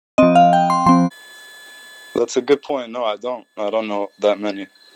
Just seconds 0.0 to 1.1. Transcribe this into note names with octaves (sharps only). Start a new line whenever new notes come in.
F3 C4 D#5
F5
G5
C6
F3 C4 C6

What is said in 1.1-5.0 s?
That's a good point. No, I don't. I don't know that many.